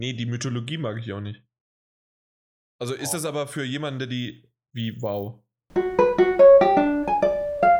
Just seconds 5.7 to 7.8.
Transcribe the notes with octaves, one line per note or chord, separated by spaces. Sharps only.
F#4
B4
F#4
C#5
G4
D4
G#5
D5
F5